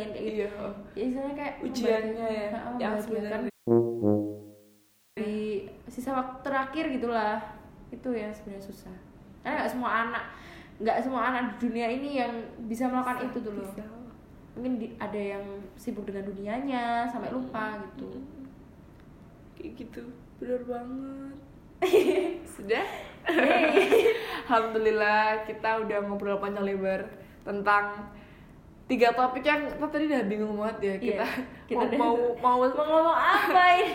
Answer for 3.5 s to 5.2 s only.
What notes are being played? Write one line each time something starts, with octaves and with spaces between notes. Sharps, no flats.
A#2
G#2